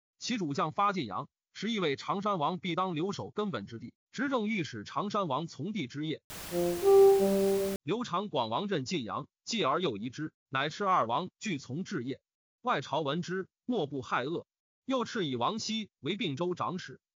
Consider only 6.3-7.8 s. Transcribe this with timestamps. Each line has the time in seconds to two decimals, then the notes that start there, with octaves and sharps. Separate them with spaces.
6.52 F3
6.84 G4
7.20 G3